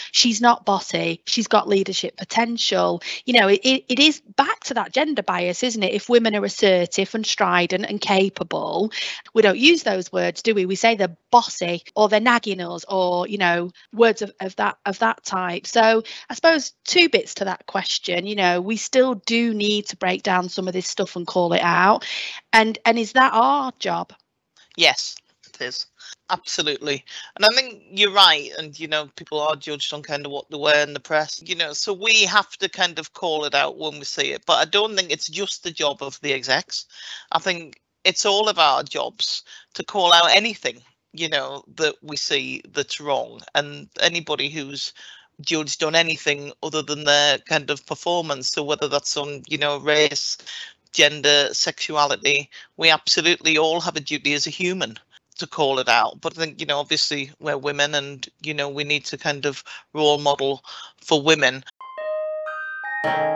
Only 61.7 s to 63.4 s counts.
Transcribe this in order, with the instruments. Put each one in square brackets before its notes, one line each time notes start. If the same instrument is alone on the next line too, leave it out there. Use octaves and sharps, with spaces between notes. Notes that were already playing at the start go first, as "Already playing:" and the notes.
[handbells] C6
D#5
D#6 F6 G6
G#5 A#6
[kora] D#3 C#4 [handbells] A4 C#5 D#5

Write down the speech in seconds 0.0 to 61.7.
she's not bossy, she's got leadership potential. You know, it, it is back to that gender bias, isn't it? If women are assertive and strident and capable, we don't use those words, do we? We say they're bossy or they're nagging us or, you know, words of, of that of that type. So I suppose two bits to that question, you know, we still do need to break down some of this stuff and call it out. And and is that our job? Yes, it is. Absolutely. And I think you're right. And, you know, people are judged on kind of what they wear in the press, you know, so we have to kind of call it out when we see it. But I don't think it's just the job of the execs. I think it's all of our jobs to call out anything, you know, that we see that's wrong. And anybody who's judged on anything other than their kind of performance. So whether that's on, you know, race, gender, sexuality, we absolutely all have a duty as a human to call it out. But I think, you know, obviously we're women and, you know, we need to kind of role model for women.